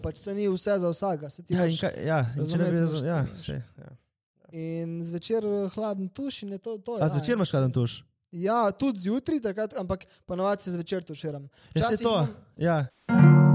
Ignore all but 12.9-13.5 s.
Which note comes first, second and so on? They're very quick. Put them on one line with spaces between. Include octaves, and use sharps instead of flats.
A#3 F#3 D3 F4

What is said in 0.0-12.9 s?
Pač se ni vse za vsega. Se ti Ja, in pač- kaj, ja, in če ne bi razumeti razumel, ja, še, ja. In zvečer eh, hladen tuš in je to. to A ja. zvečer imaš kaden tuš? Ja, tudi zjutraj, takrat, ampak ponovadi se zvečer tuširam. Ja, Včasih to, imam- ja.